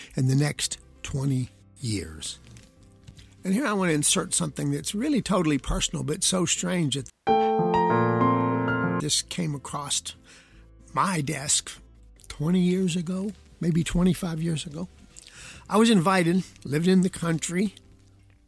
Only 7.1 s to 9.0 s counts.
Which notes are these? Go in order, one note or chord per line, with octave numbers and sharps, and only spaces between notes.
A3 G5
F3
A#5
A#2
C4 C6
A3
F6
F3